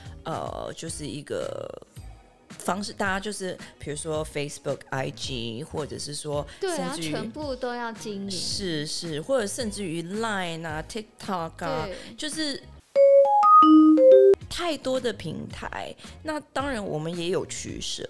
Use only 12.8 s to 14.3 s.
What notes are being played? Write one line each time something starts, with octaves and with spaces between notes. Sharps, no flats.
C#5
G#5
D#6
D#4
C5
G4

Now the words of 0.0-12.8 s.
呃，就是一个 方式，大家就是比如说 Facebook、IG，或者是说，对啊，全部都要经营，是是，或者甚至于 Line 啊、TikTok 啊，就是。